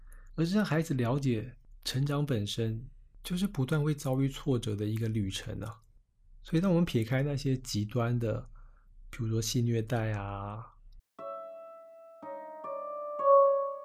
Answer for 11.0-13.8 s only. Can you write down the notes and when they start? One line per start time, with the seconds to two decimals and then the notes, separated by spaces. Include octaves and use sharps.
11.19 E5
12.22 D#4
12.64 D5
13.19 C#5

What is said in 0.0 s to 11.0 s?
而是让孩子了解成长本身就是不断会遭遇挫折的一个旅程啊。所以，当我们撇开那些极端的，比如说性虐待啊